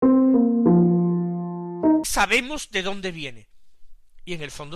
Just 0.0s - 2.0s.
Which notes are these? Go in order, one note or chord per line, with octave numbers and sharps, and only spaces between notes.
C4
A#3
F3
D#4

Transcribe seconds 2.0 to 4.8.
sabemos de dónde viene. Y en el fondo